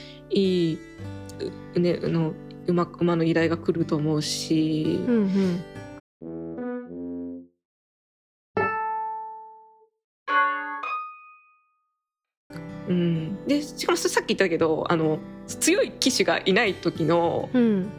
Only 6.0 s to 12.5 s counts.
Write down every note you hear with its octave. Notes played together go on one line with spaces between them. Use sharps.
E2
B3
F2
A4
D4 G#4 C#5
D#6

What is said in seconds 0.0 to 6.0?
いいうねあの馬馬の依頼が来ると思うしう、ん。うん